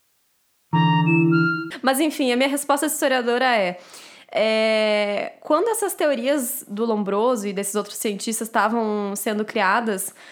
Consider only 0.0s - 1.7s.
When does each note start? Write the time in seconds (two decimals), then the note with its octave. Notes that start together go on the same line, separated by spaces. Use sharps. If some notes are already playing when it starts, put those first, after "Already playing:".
0.73 D3 E3 A#5
1.06 E4 E7
1.31 F6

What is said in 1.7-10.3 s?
Mas enfim, a minha resposta de historiadora é, é, quando essas teorias do Lombroso e desses outros cientistas estavam sendo criadas,